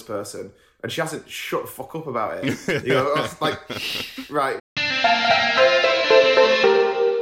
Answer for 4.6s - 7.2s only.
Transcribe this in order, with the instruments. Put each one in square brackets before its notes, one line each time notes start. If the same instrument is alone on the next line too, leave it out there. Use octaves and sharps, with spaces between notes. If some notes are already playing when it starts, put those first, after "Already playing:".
[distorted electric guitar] D4
C4
[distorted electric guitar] A#3 [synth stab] F5 A5
[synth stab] F5
[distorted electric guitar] A#3 [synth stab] E5 G5
[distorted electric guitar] F4 [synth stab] C5 E5
[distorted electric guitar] E4 [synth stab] C5 E5
[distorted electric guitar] D4
[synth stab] A4 C5
[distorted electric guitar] C4
[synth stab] A4 C5
[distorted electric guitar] A3
[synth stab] G4 A#4